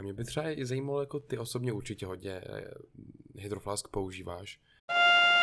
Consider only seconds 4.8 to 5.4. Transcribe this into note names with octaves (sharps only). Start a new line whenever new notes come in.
F5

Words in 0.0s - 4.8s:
a mě by třeba zajímalo, jako ty osobně určitě hodně uh, hydroflask používáš